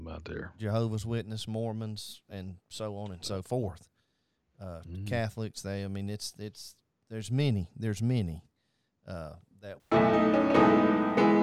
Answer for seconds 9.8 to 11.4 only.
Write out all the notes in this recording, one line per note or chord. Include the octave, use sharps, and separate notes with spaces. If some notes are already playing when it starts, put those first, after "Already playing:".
B1 A2 E3 A3 E4
D#4
C#4
C#4
B1 A2 E3 G#3 B3 D#4
E3 G#3 B3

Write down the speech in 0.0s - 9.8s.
them out there. Jehovah's Witness, Mormons, and so on and so forth. Uh, Catholics, they, I mean, it's it's there's many, there's many uh, that